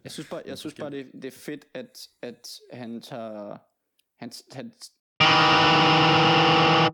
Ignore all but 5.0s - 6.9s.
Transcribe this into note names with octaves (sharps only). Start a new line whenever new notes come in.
D#3 E3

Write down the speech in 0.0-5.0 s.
Jeg synes bare, jeg synes bare det, det er fedt, at, at han tager, han, han